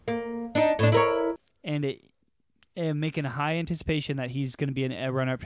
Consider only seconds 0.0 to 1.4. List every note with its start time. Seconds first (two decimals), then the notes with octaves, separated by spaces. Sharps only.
0.08 A#3
0.55 D4 D#4
0.79 A2 D4
0.92 E4 A#4 C#5